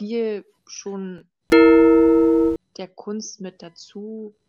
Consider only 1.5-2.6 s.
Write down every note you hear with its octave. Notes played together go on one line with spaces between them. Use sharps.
E4 A#4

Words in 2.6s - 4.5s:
der Kunst mit dazu